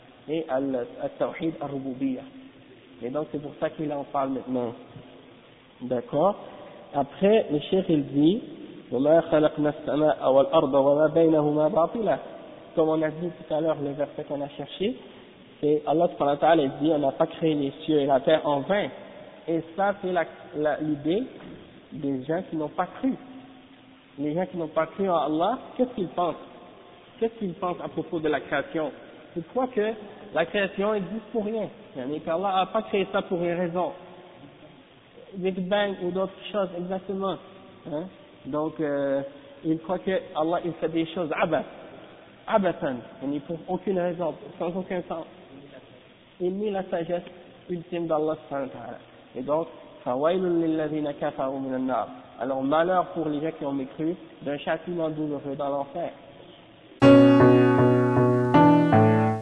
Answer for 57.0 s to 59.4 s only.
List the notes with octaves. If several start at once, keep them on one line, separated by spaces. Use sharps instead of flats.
B2 C#4
B2
B2
B2
E3 D4
A2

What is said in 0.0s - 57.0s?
et Al-Tawhid Al-Rububiyya. Et donc c'est pour ça qu'il en parle maintenant. D'accord Après, le chef il dit, وما خلقنا السماء والأرض وما بينهما باطلا comme on a dit tout à l'heure, le verset qu'on a cherché, c'est Allah subhanahu dit, on n'a pas créé les cieux et la terre en vain. et ça, c'est l'idée des gens qui n'ont pas cru. Les gens qui n'ont pas cru en Allah, qu'est-ce qu'ils pensent? Qu'est-ce qu'ils pensent à propos de la création? Ils croient que la création existe pour rien? qu'Allah n'a pas créé ça pour une raison. Big Bang ou d'autres choses, exactement. Hein? Donc, euh, ils croient que Allah il fait des choses abat abathan, n'y pour aucune raison, sans aucun sens. Il nie la sagesse ultime d'Allah Et donc, alors malheur pour les gens qui ont mécru d'un châtiment douloureux dans l'enfer.